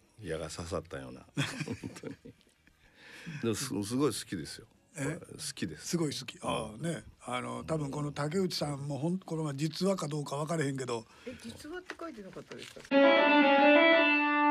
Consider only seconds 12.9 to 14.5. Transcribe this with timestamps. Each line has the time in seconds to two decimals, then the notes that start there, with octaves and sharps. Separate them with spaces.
12.91 C#4
13.04 E4
13.16 D4
13.29 D4
13.42 C#4
13.58 D4
13.75 E4
13.92 D4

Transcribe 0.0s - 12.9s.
矢が刺さったような。本当にすすごい好きですよ。好きです。すごい好き。ああね。あの多分この竹内さんもほんこの実話かどうか分からへんけど。え実話って書いてなかったですか？